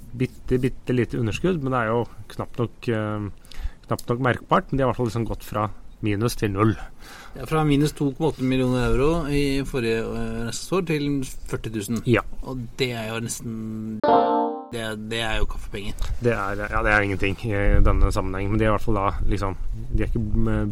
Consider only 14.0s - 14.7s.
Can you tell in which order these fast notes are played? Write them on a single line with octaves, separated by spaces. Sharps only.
D4 A#3 C4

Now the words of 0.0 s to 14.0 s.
bitte, bitte lite underskudd, men det er jo knapt nok, øh, knapt nok merkbart. Men de har i hvert fall liksom gått fra minus til null. Ja, fra minus 2,8 millioner euro i forrige uh, år til 40 000. Ja. Og det er jo nesten